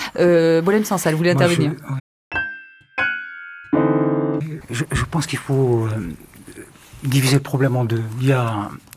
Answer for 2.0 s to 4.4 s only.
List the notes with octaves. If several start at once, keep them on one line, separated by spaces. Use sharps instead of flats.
G6 E7
F6 F#6 G#6 C#7 D#7
D3 E3 C4 D#4